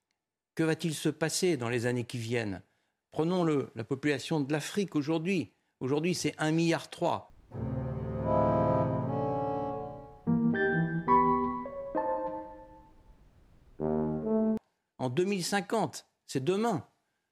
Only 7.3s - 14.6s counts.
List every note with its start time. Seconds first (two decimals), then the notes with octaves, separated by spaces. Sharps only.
7.52 A1 D2 C3
8.21 F3 G#3 E4
9.04 D3 C#4
10.26 G2 E3 A#3
10.53 D#4 G4 G6 A6
10.72 E3
11.06 C#2 B3 G4 B5 C#6
11.66 C#5
11.95 D#4 C5 A5
13.79 D#2
14.24 A3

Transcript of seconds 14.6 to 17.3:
en 2050, c'est demain.